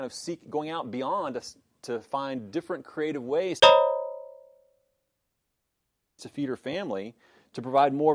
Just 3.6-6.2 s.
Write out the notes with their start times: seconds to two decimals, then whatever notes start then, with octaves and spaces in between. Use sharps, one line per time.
3.62 C5 C#5 D#5 A#5 B5 D#6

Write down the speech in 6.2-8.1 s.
to feed her family, to provide more